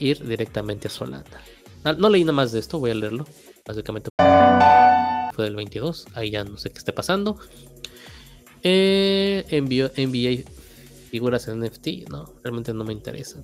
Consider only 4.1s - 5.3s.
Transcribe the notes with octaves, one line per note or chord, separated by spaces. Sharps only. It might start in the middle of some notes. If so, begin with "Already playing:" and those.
F#2 D5 F#5
B3
F#5 A5